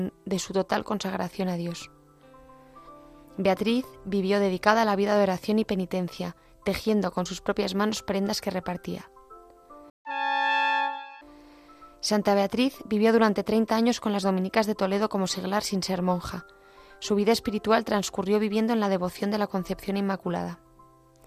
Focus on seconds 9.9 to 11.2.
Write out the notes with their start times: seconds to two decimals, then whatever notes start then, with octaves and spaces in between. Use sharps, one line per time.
10.07 C#4 G#5 A5